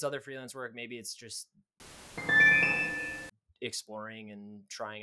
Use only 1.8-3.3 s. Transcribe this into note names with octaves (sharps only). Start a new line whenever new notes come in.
C7
A6
D7
D#7
E7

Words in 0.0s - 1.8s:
other freelance work maybe it's just